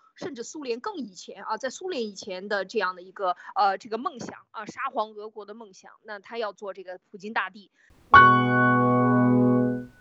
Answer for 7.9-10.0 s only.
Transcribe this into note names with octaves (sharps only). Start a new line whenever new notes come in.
B2 G#3 B3 C#6 F#6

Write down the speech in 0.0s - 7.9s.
甚至苏联更以前啊，在苏联以前的这样的一个呃这个梦想啊，沙皇俄国的梦想，那他要做这个普京大帝，